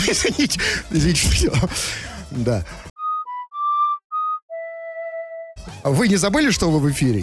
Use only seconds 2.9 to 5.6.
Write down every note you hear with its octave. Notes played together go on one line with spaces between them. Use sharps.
D#6
B5
D6
D#6
E5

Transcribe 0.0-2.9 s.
Извините. Извините. всё. Да.